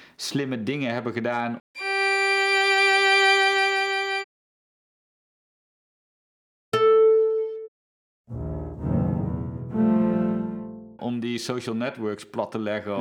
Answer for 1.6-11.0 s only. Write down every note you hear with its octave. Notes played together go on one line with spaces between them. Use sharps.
G4 D7
A4
A#1 D#2
F#1 D#2 A2 C3 D#3
E2 B2
A#1 F3 G3 A3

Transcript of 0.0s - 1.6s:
slimme dingen hebben gedaan...